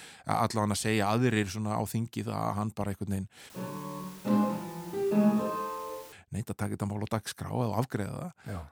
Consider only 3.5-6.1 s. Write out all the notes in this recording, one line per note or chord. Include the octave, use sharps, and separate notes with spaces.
D3 F#3 C#5
G#3 C4 D4 E4 F#4 C5
E3 F3
G4
C#3 E3 G#3 A3
D#4 A4 C5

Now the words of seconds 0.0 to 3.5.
allavega að segja aðrir svona á þingið að hann bara einhvern veginn